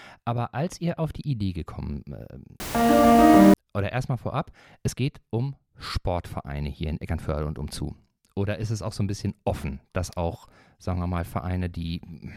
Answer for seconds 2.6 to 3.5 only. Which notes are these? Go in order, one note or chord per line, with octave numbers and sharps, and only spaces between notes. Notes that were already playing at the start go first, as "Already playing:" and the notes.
A#3
D4
A#3
D#4
G3